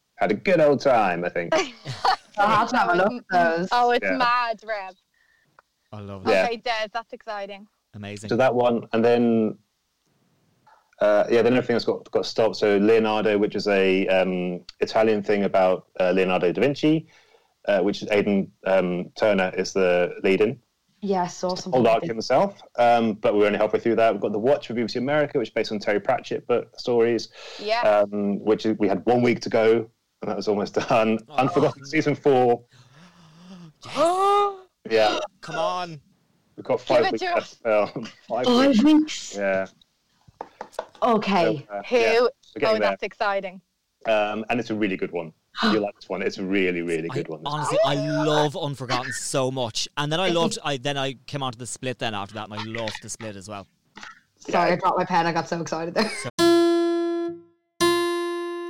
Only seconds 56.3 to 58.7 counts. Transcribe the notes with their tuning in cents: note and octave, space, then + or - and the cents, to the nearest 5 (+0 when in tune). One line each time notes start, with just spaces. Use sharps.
F4 -45
F4 -15